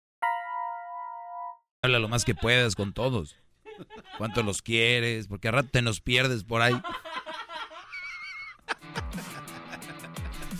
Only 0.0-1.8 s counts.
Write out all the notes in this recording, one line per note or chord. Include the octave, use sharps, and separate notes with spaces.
F5 A#5 B5